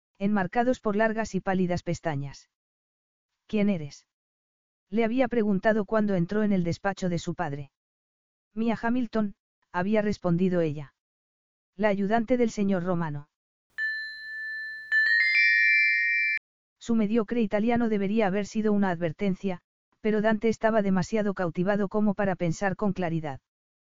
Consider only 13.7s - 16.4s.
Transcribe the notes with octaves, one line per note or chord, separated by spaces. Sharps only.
A6
A6
A#6
C7
D7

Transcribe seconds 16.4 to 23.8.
Su mediocre italiano debería haber sido una advertencia, pero Dante estaba demasiado cautivado como para pensar con claridad.